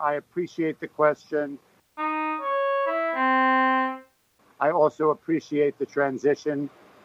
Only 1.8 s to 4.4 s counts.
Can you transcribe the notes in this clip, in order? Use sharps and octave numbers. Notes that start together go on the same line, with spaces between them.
D#4
C#5
E4
C4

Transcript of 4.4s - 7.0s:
I also appreciate the transition.